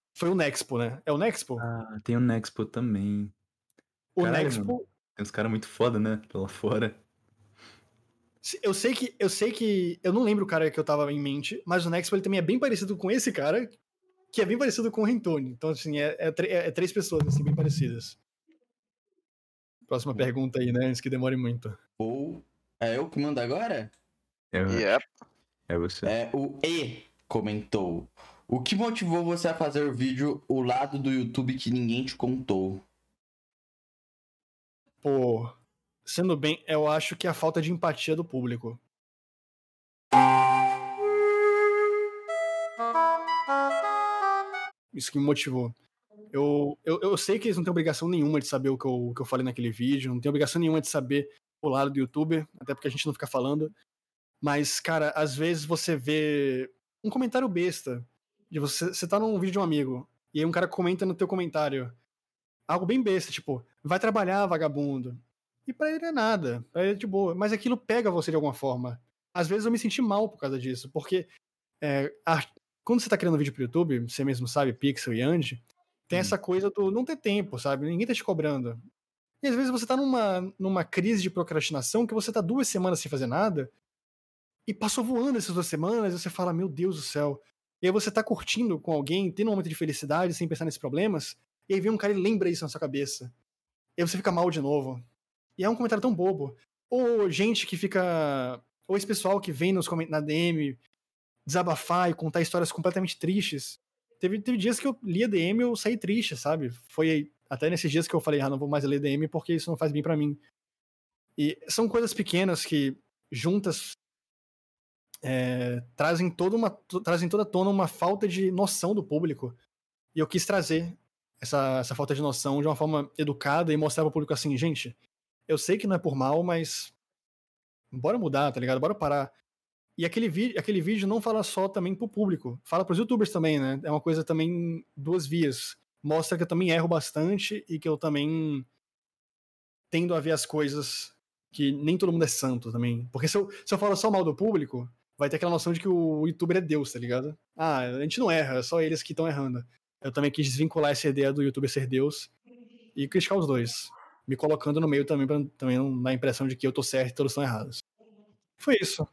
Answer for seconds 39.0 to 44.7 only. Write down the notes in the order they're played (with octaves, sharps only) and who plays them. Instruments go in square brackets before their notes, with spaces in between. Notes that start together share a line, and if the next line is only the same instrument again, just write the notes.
[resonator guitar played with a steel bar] C3 [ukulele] C5 G#5 [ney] G5
[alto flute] G#4
[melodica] E5
A#3
E4
B5
C#4
E5
G#4
G4
F#5